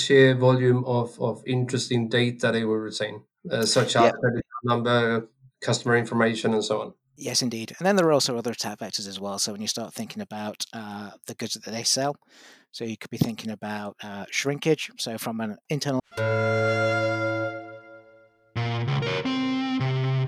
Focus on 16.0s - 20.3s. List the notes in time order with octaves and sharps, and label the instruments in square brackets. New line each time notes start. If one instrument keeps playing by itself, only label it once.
[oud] A2 [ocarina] C#5 [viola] F5
[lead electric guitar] A#2
C#2
A#4 C#5
C4
C3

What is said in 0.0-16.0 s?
sheer volume of of interesting data they will retain. uh, such as credit number, customer information, and so on. Yes, indeed. And then there are also other attack vectors as well. So when you start thinking about uh, the goods that they sell, so you could be thinking about uh, shrinkage. So from an internal